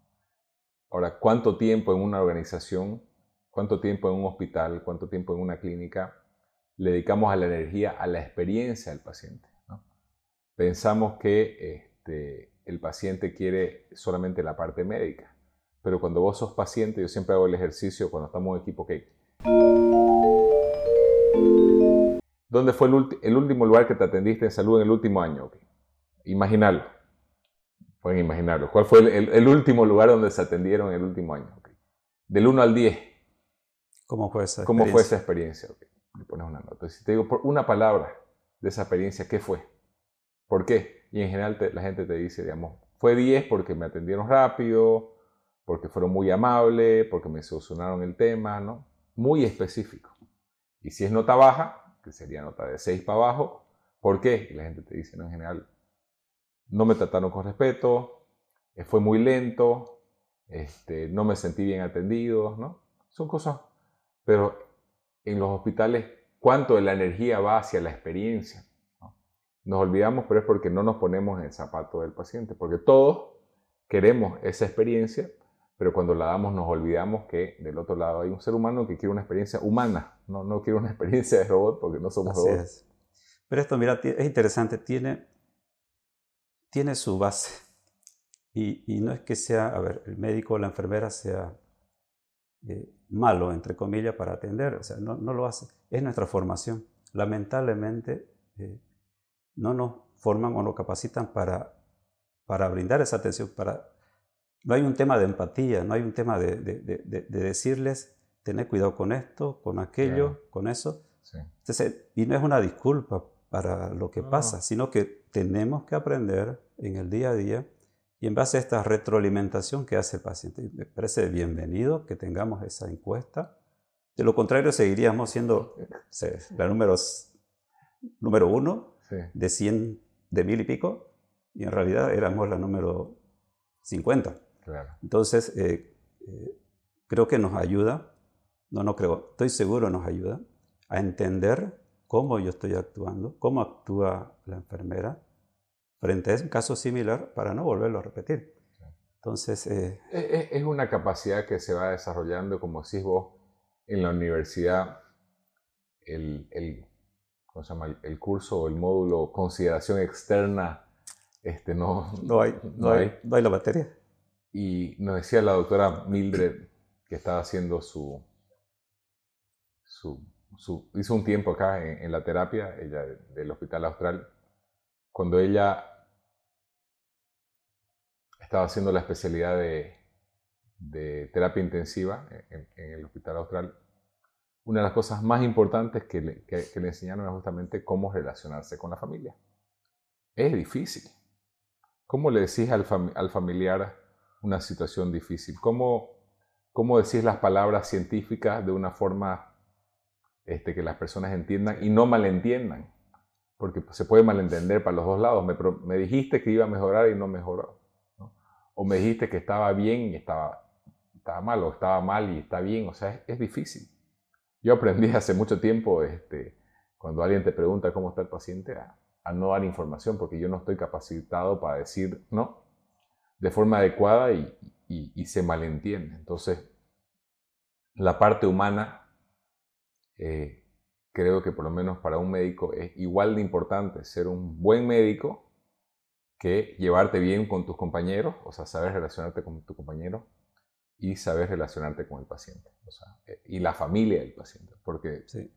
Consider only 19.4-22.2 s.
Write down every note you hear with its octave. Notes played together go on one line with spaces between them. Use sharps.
A#3 F4 D#5
D5
D5
F5
G5
A4
A4
D5
D5
D5
A#4
C5
A#4
A3 C4 F4 A4
A4
G4
A4
D#5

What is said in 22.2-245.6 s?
¿dónde fue el, último lugar que te atendiste en salud en el último año? Okay. Imaginarlo. Pueden imaginarlo. ¿Cuál fue el, último lugar donde se atendieron en el último año? Del 1 al 10. ¿Cómo fue esa experiencia? ¿Cómo fue esa experiencia? Le pones una nota. Si te digo por una palabra de esa experiencia, ¿qué fue? ¿Por qué? Y en general la gente te dice, digamos, fue 10 porque me atendieron rápido, porque fueron muy amables, porque me solucionaron el tema, ¿no? Muy específico. Y si es nota baja, que sería nota de 6 para abajo, ¿por qué? Y la gente te dice, no, en general, no me trataron con respeto, eh, fue muy lento, este, no me sentí bien atendido, ¿no? Son cosas, pero en los hospitales, ¿cuánto de la energía va hacia la experiencia? Nos olvidamos, pero es porque no nos ponemos en el zapato del paciente, porque todos queremos esa experiencia, pero cuando la damos nos olvidamos que del otro lado hay un ser humano que quiere una experiencia humana, no, no quiere una experiencia de robot porque no somos robots. Pero esto, mira, es interesante, tiene, tiene su base. Y, no es que sea, a ver, el médico o la enfermera sea eh, malo, entre comillas, para atender, o sea, no, no, lo hace. Es nuestra formación. Lamentablemente, eh, no nos forman o nos capacitan para, para brindar esa atención. Para, no hay un tema de empatía, no hay un tema de, de, de, decirles, tener cuidado con esto, con aquello, con eso. y no es una disculpa para lo que pasa, sino que tenemos que aprender en el día a día y en base a esta retroalimentación que hace el paciente, me parece bienvenido que tengamos esa encuesta. De lo contrario, seguiríamos siendo la número, número uno de 100, de mil y pico, y en realidad éramos la número 50. Entonces, eh, eh, creo que nos ayuda, no, no creo, estoy seguro nos ayuda a entender cómo yo estoy actuando, cómo actúa la enfermera, frente a un caso similar para no volverlo a repetir. Entonces... Eh, es, una capacidad que se va desarrollando, como decís vos, en la universidad, el, el ¿cómo se llama? El, curso o el módulo consideración externa, este, no, no, hay, no, hay, no hay la materia. Y nos decía la doctora Mildred que estaba haciendo su, su, hizo un tiempo acá en, la terapia, ella del Hospital Austral, cuando ella estaba haciendo la especialidad de, terapia intensiva en, el Hospital Austral, una de las cosas más importantes que le, enseñaron era justamente cómo relacionarse con la familia. Es difícil. ¿Cómo le decís al, al familiar una situación difícil? ¿Cómo, ¿Cómo decís las palabras científicas de una forma este, que las personas entiendan y no malentiendan? Porque se puede malentender para los dos lados. Me, dijiste que iba a mejorar y no mejoró. O me dijiste que estaba bien y estaba, estaba mal, o estaba mal y está bien. O sea, es, difícil. Yo aprendí hace mucho tiempo, este, cuando alguien te pregunta cómo está el paciente, a, no dar información porque yo no estoy capacitado para decir no de forma adecuada y, se malentiende. Entonces, la parte humana, eh, creo que por lo menos para un médico es igual de importante ser un buen médico que llevarte bien con tus compañeros, o sea, saber relacionarte con tu compañero y saber relacionarte con el paciente, o sea, eh, y la familia del paciente, porque